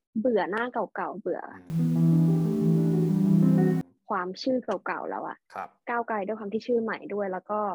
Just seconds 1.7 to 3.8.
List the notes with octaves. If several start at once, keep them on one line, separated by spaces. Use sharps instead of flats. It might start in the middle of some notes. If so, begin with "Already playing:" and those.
Already playing: E3
B3
E3
D4
G4
A3
E3
D4
F#4
G3
E3
C4
F#4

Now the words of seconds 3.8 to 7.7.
ความชื่อเก่าๆแล้วอะก้าวไกลด้วยความที่ชื่อใหม่ด้วย แล้วก็